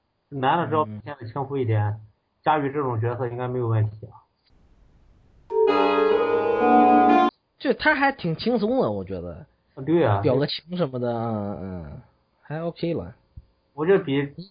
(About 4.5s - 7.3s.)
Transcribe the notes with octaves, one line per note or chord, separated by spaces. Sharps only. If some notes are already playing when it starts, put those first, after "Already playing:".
G4 A4 A#5
G2 G#4
A2 G#3 A#4 B4
A#3 D4 F#5
F4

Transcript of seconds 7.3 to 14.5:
就他还挺轻松的，我觉得，对呀、表个情什么的，嗯嗯，还 OK 了。我觉得比